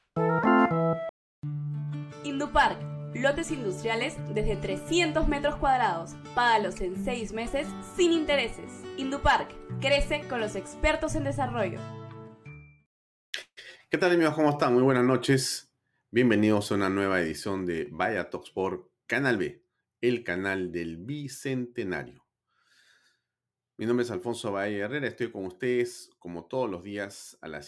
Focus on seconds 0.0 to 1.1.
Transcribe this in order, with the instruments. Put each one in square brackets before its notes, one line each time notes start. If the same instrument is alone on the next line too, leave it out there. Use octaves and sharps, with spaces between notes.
[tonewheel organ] E3 [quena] A4
[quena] A#4
[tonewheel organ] A3 C4 F4 [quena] F5
[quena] F5
[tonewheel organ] E3 [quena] E5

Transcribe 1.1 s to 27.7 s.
Indupark, lotes industriales desde 300 metros cuadrados. Págalos en 6 meses sin intereses. Indupark Crece con los expertos en desarrollo. ¿Qué tal amigos? ¿Cómo están? Muy buenas noches. Bienvenidos a una nueva edición de Vaya Talks por Canal B, el canal del Bicentenario. Mi nombre es Alfonso Valle Herrera, estoy con ustedes como todos los días a las